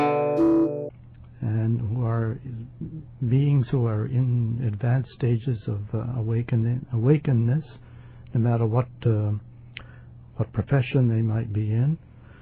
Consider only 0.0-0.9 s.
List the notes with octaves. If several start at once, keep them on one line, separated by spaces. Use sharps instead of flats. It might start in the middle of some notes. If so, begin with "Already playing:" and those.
Already playing: B2 D3
E4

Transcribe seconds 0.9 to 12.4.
and who are beings who are in advanced stages of uh, awakening, awakeness, no matter what uh, what profession they might be in.